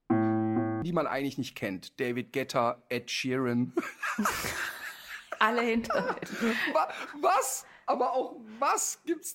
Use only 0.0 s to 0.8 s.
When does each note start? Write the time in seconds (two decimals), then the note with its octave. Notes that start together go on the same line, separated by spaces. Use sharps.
0.10 A2
0.56 A2